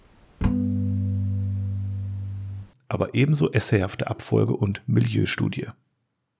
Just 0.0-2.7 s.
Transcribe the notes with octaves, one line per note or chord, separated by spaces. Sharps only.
G2 B3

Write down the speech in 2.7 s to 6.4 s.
aber ebenso essayhafte Abfolge und Milieustudie.